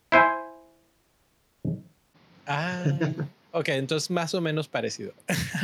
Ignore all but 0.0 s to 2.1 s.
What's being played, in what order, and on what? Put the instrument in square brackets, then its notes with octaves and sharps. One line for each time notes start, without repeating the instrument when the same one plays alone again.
[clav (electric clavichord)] E4 C5 G#5